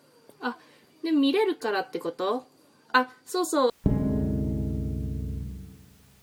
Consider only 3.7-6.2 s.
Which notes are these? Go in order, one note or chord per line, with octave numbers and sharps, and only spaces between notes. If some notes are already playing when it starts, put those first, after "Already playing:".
C2 F#2 D3 G#3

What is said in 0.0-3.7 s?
あで見れるからってこと？あそうそう。